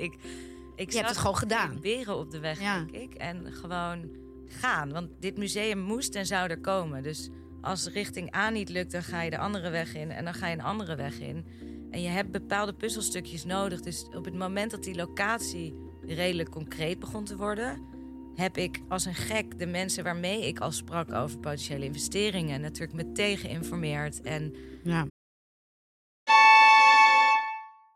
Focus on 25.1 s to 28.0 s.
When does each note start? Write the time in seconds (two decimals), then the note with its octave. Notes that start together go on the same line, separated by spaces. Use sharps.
26.28 A5 C#6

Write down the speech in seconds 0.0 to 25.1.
Ik, ik Je hebt het gewoon gedaan. Beren op de weg, Ja. denk ik. En gewoon gaan. Want dit museum moest en zou er komen. Dus als richting A niet lukt, dan ga je de andere weg in. En dan ga je een andere weg in. En je hebt bepaalde puzzelstukjes nodig. Dus op het moment dat die locatie redelijk concreet begon te worden... heb ik als een gek de mensen waarmee ik al sprak over potentiële investeringen... natuurlijk meteen geïnformeerd. En Ja.